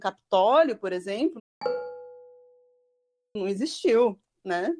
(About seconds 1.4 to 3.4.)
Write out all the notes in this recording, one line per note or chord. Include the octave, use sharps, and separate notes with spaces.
B4 G#5